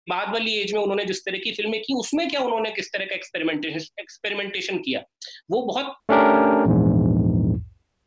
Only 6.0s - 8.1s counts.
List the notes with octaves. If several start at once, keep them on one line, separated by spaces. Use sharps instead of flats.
A3 C#4 D4 G4 A#4
A#1 E2 G#2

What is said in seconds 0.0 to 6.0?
बाद वाली एज में उन्होंने जिस तरह की फ़िल्में की उसमें क्या उन्होंने किस तरह का एक्सपेरिमेंटेशन एक्सपेरिमेंटेशन किया? वो बहुत